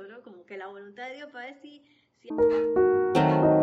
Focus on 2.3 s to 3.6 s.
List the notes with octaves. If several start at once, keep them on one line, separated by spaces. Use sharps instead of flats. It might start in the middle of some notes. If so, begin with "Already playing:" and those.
Already playing: A3 D#4
A#4
F#4
D#3 F#3 A3 C4
D#4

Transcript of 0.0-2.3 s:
¿no? Como que la voluntad de Dios para decir si